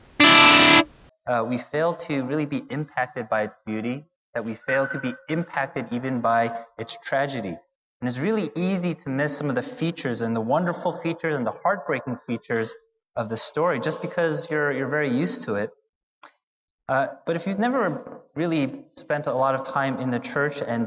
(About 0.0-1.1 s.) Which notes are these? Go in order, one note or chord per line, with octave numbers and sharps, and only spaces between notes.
D4 E4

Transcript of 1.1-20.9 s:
uh, we fail to really be impacted by its beauty, that we fail to be impacted even by its tragedy. And it's really easy to miss some of the features and the wonderful features and the heartbreaking features of the story just because you're, you're very used to it. Uh, but if you've never really spent a lot of time in the church and